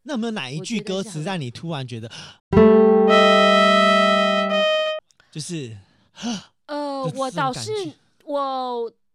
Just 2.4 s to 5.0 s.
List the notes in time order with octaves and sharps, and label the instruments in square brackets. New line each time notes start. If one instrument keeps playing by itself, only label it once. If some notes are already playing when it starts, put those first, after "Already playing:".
[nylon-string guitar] G3 A3
[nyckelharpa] D#5 E5
D#5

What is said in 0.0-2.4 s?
那有没有哪一句歌词让你突然觉得，